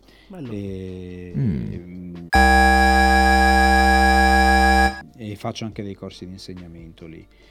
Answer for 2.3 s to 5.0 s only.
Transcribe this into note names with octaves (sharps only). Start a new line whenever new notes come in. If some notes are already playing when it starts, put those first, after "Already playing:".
C2 G5 G#6